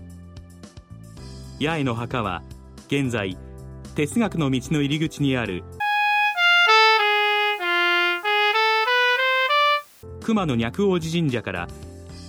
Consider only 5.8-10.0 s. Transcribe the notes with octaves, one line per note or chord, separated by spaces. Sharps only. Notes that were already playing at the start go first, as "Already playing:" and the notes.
Already playing: G#5
F5
A4
G#4
F4
G#4
A4
B4
C5
D5